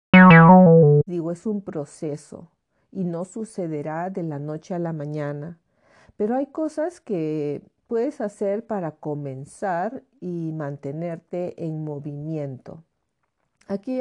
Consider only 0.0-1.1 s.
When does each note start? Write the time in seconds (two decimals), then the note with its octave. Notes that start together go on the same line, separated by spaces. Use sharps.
0.14 F#3
0.30 E3
0.49 F#3
0.66 E3
0.82 D3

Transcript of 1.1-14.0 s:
digo, es un proceso y no sucederá de la noche a la mañana, pero hay cosas que puedes hacer para comenzar y mantenerte en movimiento. Aquí hay